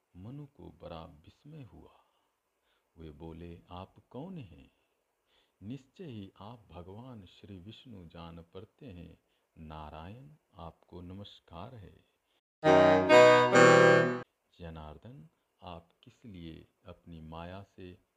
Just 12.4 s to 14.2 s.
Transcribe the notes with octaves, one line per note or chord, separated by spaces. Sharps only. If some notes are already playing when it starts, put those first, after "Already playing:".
F#2 D#3
B2 B3 D#4
B2 E3 G3 C4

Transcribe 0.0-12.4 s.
मनु को बड़ा विस्मय हुआ। वे बोले, आप कौन हैं? निश्चय ही आप भगवान श्री विष्णु जान पड़ते हैं। नारायण, आपको नमस्कार है।